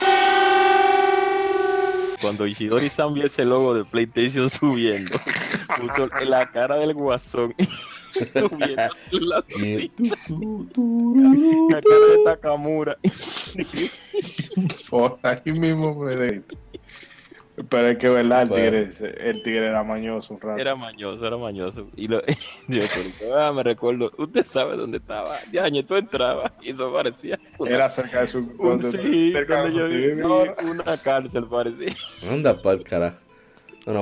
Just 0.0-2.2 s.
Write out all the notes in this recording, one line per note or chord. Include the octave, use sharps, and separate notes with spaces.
F#4 G4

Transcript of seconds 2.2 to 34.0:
cuando Ishidori San vio ese logo de PlayStation subiendo, puso la cara del guasón subiendo la, la cara de Takamura. Por ahí mismo de- Pero es que verdad, el Bueno. tigre, el tigre era mañoso un rato. Era mañoso, era mañoso. Y lo, yo ah, me recuerdo, usted sabe dónde estaba. Ya, tú entrabas y eso parecía. una- Era cerca de su. un- sí, cerca de yo vi una cárcel parecía. Anda pa'l carajo. Bueno,